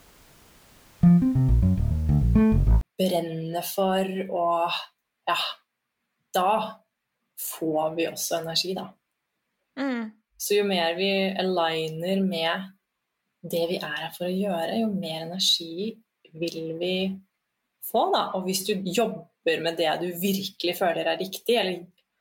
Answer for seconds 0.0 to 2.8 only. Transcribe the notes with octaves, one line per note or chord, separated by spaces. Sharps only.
F3
C4
C3
A#1
F#2
D1
D#2
D2
A#1
A3
F#1
A1